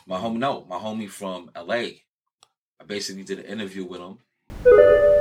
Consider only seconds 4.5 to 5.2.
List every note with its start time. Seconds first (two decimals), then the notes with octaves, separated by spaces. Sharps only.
4.65 B4
4.72 G#4
4.78 D5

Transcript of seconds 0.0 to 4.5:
my homie, no, my homie from LA. I basically did an interview with him,